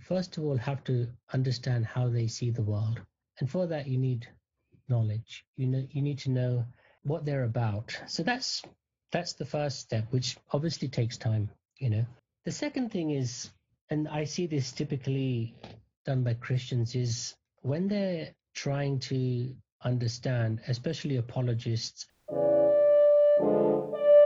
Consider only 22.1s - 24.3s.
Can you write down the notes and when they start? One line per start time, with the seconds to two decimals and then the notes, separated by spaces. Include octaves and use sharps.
22.28 E2 C#3 E3 D5
23.38 G2 D3 F3 G#3
23.93 D5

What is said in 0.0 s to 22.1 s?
first of all have to understand how they see the world. And for that, you need knowledge. You know, you need to know what they're about. So that's that's the first step, which obviously takes time. You know, the second thing is, and I see this typically done by Christians, is when they're trying to understand, especially apologists